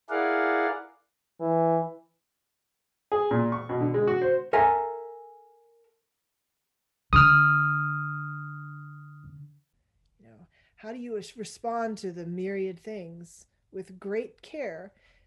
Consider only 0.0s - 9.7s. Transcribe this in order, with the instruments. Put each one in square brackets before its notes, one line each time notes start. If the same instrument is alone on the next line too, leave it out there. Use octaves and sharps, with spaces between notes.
[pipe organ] E4 G#4 A#4 D5 F5 F#5
[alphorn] E3
[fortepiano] G#4
A#2
C#6
B2
D3
G#3
F#4
C5
[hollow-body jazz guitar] A4 A#4 E5 G#5
[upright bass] D3 [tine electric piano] D#6 F6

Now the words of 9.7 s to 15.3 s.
You know, how do you respond to the myriad things with great care